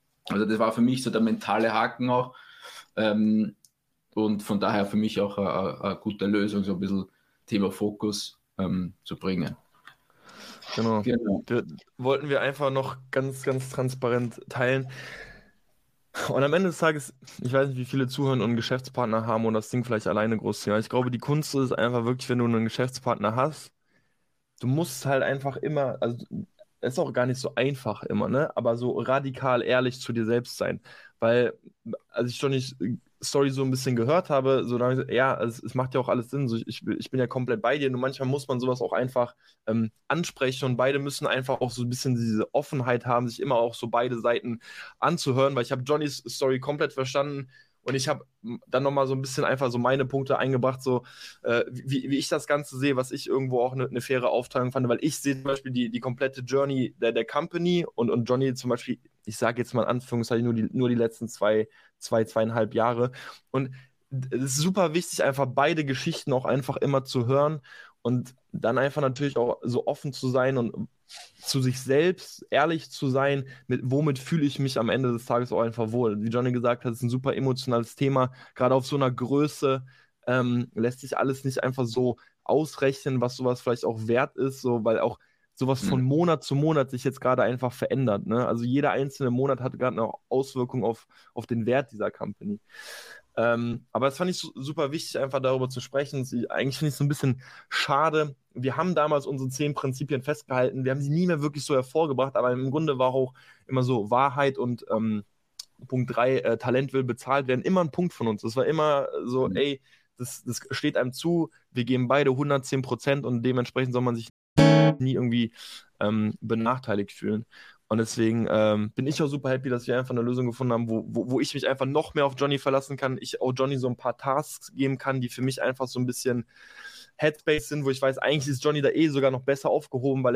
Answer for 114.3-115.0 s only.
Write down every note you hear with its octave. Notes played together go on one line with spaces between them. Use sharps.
D#3 A3 C#4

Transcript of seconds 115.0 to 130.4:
nie irgendwie ähm, benachteiligt fühlen. Und deswegen ähm, bin ich auch super happy, dass wir einfach eine Lösung gefunden haben, wo, wo, wo ich mich einfach noch mehr auf Johnny verlassen kann. Ich auch Johnny so ein paar Tasks geben kann, die für mich einfach so ein bisschen Headspace sind, wo ich weiß, eigentlich ist Johnny da eh sogar noch besser aufgehoben, weil